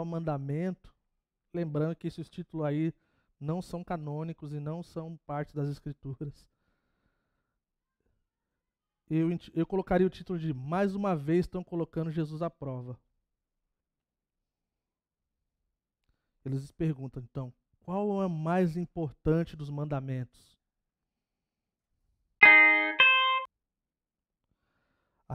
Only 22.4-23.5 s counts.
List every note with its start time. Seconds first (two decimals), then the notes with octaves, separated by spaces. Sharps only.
22.43 D#4 G#4
23.00 C5